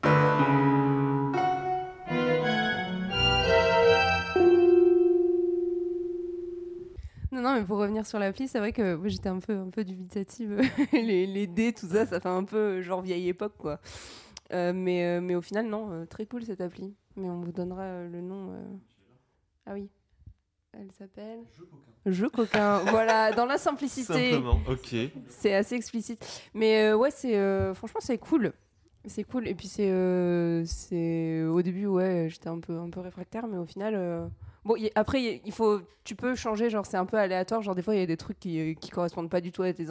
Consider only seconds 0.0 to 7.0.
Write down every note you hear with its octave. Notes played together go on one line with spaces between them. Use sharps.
D2 D3 B4
C#3
F#4 F#5
D#3 B3 F4 B4
A3 F#5 G#6
F#3
B1 F2 G4 B4 F6
F2 A#4 C5 E5 G6
F2 G5 E6 G6
F4 F#4